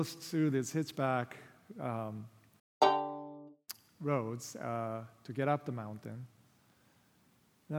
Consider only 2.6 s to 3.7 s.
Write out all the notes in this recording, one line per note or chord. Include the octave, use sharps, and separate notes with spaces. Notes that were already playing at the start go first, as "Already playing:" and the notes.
D3 G4 A#5